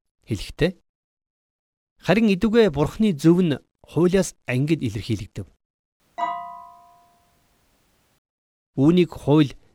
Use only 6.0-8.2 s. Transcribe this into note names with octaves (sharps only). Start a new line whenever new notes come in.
F5 B5 C6 D#6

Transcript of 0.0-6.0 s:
хэлэхдээ харин идүгэ бурхны зөв нь хуулиас ангид илэрхийлэгдэв.